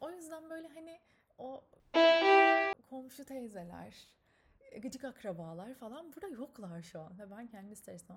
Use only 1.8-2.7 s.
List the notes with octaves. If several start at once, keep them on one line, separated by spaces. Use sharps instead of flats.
E4
G4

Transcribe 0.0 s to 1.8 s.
O yüzden böyle hani o